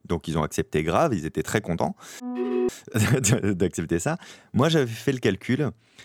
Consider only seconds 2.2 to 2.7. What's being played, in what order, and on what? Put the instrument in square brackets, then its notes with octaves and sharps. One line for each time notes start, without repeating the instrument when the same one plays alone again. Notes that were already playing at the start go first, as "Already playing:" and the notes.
Already playing: [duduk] B3
[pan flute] F#4
G#4
F#4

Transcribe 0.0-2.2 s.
Donc, ils ont accepté grave, ils étaient très contents